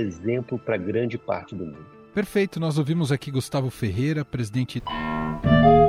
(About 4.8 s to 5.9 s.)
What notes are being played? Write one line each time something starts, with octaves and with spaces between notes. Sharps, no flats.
D#2 B5
D1 D#3 A3 A#3 D5
G#4 F5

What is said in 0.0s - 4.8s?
exemplo para grande parte do mundo. Perfeito, nós ouvimos aqui Gustavo Ferreira, presidente